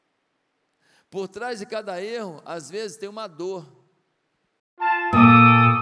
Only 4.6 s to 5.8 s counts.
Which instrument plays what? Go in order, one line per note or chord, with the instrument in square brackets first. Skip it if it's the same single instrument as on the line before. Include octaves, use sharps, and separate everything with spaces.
[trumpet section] F4 A5
[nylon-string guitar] A#2 [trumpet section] A4 D6 D#6